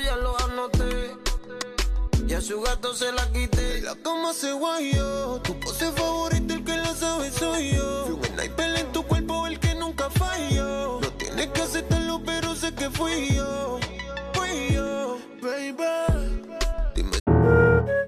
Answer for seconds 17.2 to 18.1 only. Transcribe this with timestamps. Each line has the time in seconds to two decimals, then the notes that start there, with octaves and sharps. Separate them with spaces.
17.27 D#1 E2
17.43 A#4
17.87 C#5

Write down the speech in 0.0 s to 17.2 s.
ya los anoté. Y a su gato se la quité. La cama se guayó. Tu pose favorita, el que la sabe soy yo. Fui buena y en tu cuerpo, el que nunca falló. No tienes que sé que fui yo. Fui yo, baby. Dime